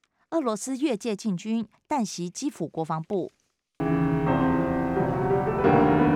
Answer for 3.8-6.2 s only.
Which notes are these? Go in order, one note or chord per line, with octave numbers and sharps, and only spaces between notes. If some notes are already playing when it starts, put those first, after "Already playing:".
Already playing: D#2 C#3 E3
E2 C3 F3 C4 C5
C#2 B2 F#3 G3 G4
F#3 F#4
G3 G4
A3 A4
B4
F1 D#2 D3 F#3 A#3 A#4
B3 B4